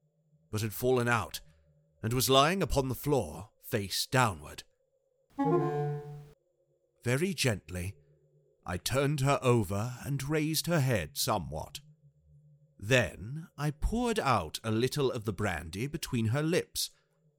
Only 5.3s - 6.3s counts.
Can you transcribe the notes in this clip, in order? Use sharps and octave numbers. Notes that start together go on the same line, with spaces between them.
C#4
D#3
F4
D3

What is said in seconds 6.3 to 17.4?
Very gently, I turned her over and raised her head somewhat. Then I poured out a little of the brandy between her lips.